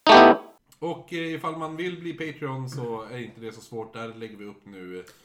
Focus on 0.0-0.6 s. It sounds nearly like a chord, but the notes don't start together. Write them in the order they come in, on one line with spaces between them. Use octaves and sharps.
D#4 A3 G4 B3 E4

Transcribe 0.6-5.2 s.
Och eh, ifall man vill bli Patreon så är inte det så svårt. Där lägger vi upp nu